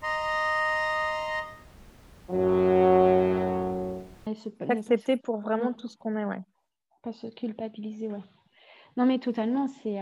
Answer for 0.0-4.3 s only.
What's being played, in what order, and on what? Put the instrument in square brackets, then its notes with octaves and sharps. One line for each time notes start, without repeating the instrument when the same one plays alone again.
[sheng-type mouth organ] D#5 A#5 C6
[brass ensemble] F#2 A2 F#3